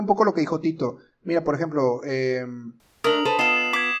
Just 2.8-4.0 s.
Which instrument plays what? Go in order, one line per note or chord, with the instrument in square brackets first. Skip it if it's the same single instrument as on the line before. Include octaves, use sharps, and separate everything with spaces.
[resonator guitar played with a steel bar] A3 D4 [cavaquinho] A#4 [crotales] D#6 F#7
[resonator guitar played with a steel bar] A4 B4 C5
[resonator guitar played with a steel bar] B3 F4 [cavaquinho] A4 D#5 [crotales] C7 E7
[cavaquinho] D6 [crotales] G#6 B6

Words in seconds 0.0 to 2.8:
un poco lo que dijo Tito, mira, por ejemplo, eh,